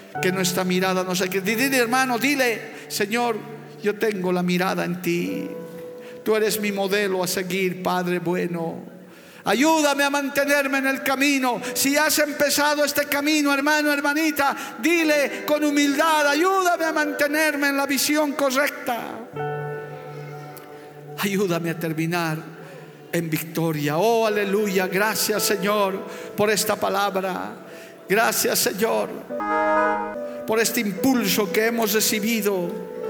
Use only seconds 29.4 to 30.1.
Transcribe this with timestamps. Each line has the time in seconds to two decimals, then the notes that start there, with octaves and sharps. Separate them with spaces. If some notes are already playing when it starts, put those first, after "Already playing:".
Already playing: G#3 D#4 G#4
29.50 A#4
29.66 A#4
29.76 B4
29.85 A#4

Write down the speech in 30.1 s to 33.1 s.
por este impulso que hemos recibido.